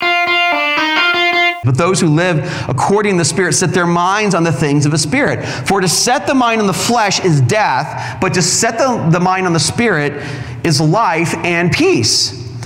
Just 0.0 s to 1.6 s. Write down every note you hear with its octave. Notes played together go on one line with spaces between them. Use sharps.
F4
F4
D4
D#4
F4
F4
F4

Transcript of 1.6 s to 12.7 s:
But those who live according to the Spirit set their minds on the things of the Spirit. For to set the mind on the flesh is death, but to set the, the mind on the Spirit is life and peace.